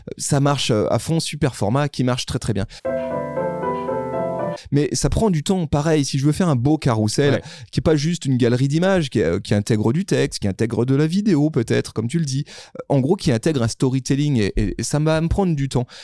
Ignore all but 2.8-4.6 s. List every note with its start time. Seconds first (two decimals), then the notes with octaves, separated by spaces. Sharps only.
2.85 E2 C5 E5
3.10 D3 B4 D5
3.36 F3 A4 C5
3.62 E2 G4 B4
3.87 C3 A4 C5
4.13 F3 C5 E5
4.39 E3 B4 D5